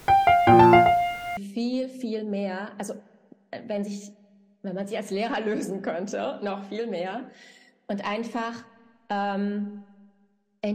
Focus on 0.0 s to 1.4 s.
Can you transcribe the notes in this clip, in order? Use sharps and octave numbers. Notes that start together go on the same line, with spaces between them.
G5
F5
A#2 F3 G5
A5
F5
F5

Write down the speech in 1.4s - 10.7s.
viel, viel mehr, also äh, wenn sich, wenn man sich als Lehrer lösen könnte, noch viel mehr und einfach ähm, in